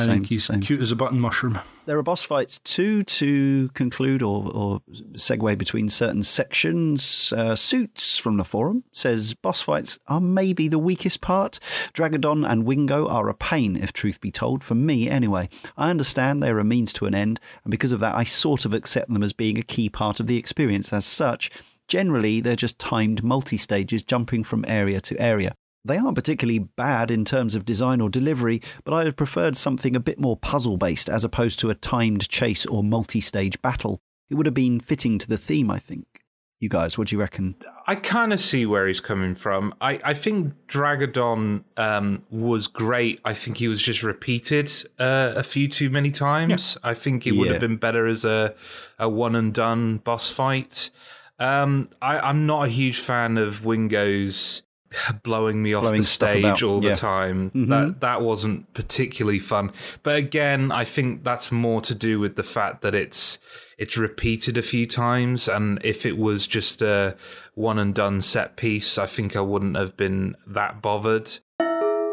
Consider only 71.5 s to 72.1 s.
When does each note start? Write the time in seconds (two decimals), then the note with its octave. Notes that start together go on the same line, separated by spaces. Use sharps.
71.60 E4 E5
71.81 G#4